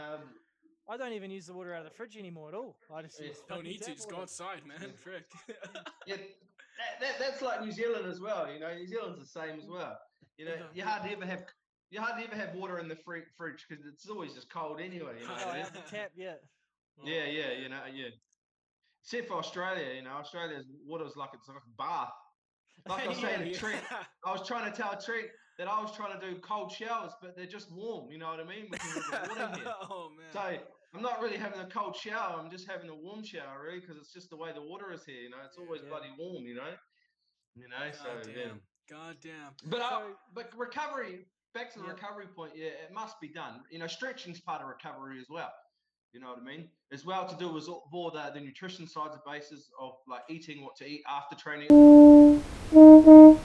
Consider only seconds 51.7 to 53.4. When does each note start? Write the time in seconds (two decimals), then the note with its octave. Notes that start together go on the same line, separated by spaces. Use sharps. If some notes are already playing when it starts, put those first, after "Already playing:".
Already playing: D4
52.74 D#4
53.06 D#4